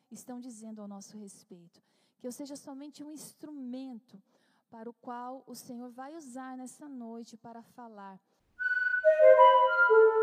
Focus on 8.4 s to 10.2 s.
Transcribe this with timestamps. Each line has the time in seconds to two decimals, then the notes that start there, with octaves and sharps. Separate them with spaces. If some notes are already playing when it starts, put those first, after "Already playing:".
8.59 F#6
9.05 D#5
9.21 C5
9.38 B5
9.68 F6
9.90 A4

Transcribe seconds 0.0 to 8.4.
estão dizendo ao nosso respeito que eu seja somente um instrumento para o qual o Senhor vai usar nessa noite para falar